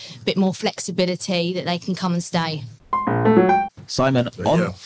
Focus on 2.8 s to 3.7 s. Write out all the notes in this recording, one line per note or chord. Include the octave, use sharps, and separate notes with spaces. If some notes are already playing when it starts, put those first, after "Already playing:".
C6
A#1
A3
F#3
G5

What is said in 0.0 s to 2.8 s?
a bit more flexibility that they can come and stay.